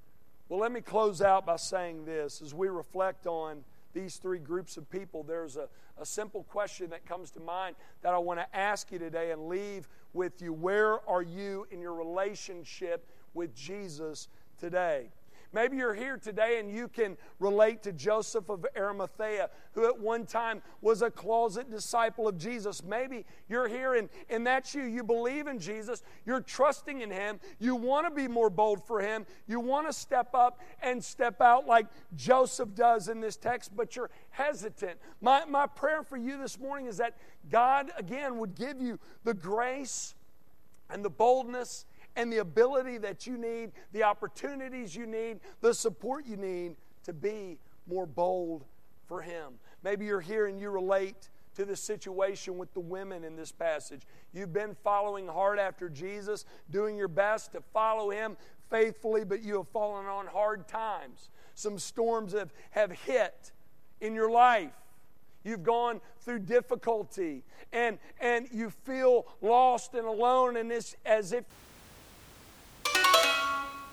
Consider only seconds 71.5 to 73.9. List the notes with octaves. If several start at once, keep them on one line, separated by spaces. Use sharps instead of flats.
D5
F#4
C#5
E5
C#4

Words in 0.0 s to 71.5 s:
Well, let me close out by saying this as we reflect on these three groups of people, there's a, a simple question that comes to mind that I want to ask you today and leave with you. Where are you in your relationship with Jesus today. Maybe you're here today and you can relate to Joseph of Arimathea, who at one time was a closet disciple of Jesus. Maybe you're here and, and that's you. You believe in Jesus, you're trusting in Him, you want to be more bold for Him, you want to step up and step out like Joseph does in this text, but you're hesitant. My, my prayer for you this morning is that God, again, would give you the grace and the boldness and the ability that you need, the opportunities you need, the support you need to be more bold for Him. Maybe you're here and you relate to the situation with the women in this passage. You've been following hard after Jesus, doing your best to follow Him faithfully, but you have fallen on hard times. Some storms have, have hit in your life. You've gone through difficulty and, and you feel lost and alone and it's as if